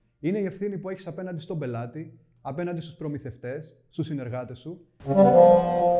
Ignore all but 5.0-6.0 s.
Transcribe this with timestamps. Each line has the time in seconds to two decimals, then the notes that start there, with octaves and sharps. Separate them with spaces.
5.06 C#3
5.14 G3
5.22 B3
5.30 F3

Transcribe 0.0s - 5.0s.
είναι η ευθύνη που έχεις απέναντι στον πελάτη, απέναντι στους προμηθευτές, στους συνεργάτες σου.